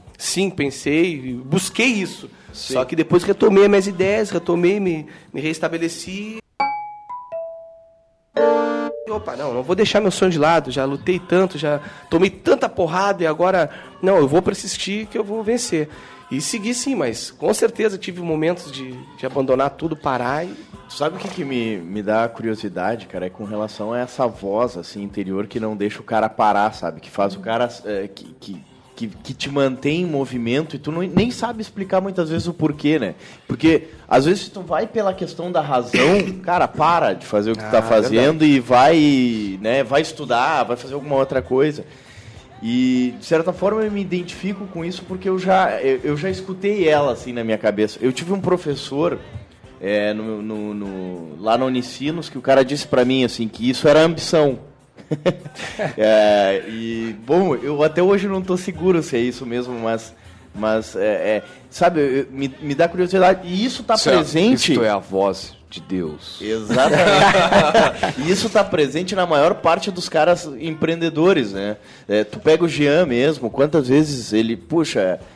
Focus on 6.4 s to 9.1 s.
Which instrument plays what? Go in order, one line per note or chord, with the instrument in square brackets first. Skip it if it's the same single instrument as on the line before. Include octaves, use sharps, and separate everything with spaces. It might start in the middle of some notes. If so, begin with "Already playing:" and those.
[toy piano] G#5
[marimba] B5
E5
[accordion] A#3 D4 [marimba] A4 A#4 [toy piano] D5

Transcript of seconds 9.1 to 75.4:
Opa, não, não vou deixar meu sonho de lado. Já lutei tanto, já tomei tanta porrada e agora, não, eu vou persistir que eu vou vencer. E segui sim, mas com certeza tive momentos de, de abandonar tudo, parar e. Sabe o que, que me, me dá curiosidade, cara? É com relação a essa voz assim interior que não deixa o cara parar, sabe? Que faz o cara. É, que, que que, que te mantém em movimento e tu não, nem sabe explicar muitas vezes o porquê, né? Porque às vezes tu vai pela questão da razão, cara, para de fazer o que ah, tu tá ah, fazendo verdade. e vai, né, vai estudar, vai fazer alguma outra coisa. E de certa forma eu me identifico com isso porque eu já eu, já escutei ela assim na minha cabeça. Eu tive um professor é, no, no, no, lá no Unicinos que o cara disse para mim assim que isso era ambição. é, e bom, eu até hoje não estou seguro se é isso mesmo, mas mas é, é sabe, me, me dá curiosidade e isso está presente. Isso é a voz de Deus. Exatamente. e isso está presente na maior parte dos caras empreendedores, né? É, tu pega o Jean mesmo, quantas vezes ele, puxa,